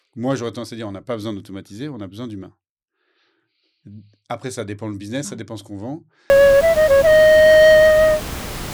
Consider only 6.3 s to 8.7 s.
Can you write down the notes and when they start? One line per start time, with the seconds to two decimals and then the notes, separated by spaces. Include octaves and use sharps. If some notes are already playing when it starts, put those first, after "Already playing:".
Already playing: C#5
6.62 E5
6.76 D#5
6.89 C#5
7.03 E5
7.07 D#5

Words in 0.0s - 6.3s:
moi j'aurais tendance à dire on n'a pas besoin d'automatiser, on a besoin d'humain. Après, ça dépend le business, ça dépend ce qu'on vend.